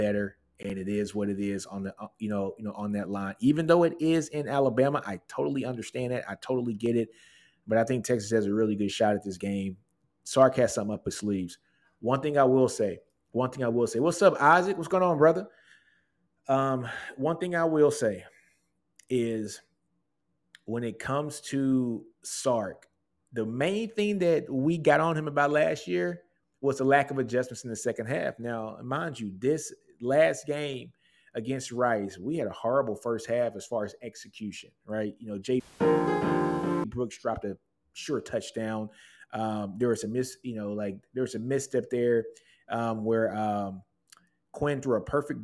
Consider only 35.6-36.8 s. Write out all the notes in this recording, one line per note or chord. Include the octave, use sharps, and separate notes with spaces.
D#2 D3 F3 A#4
G#4
D#2 D3 F3 G4
D3 F3